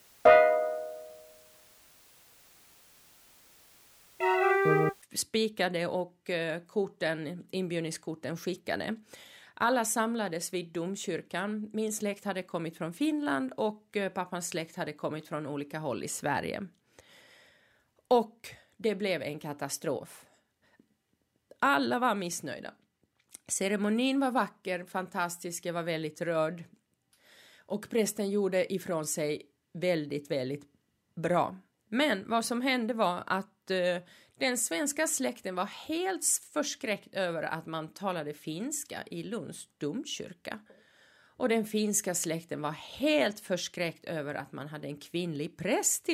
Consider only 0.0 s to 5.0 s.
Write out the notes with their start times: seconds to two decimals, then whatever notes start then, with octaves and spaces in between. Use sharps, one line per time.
0.25 B4 D#5 F5
4.20 F#4 E5 A#5
4.40 G4
4.65 D#3 G#4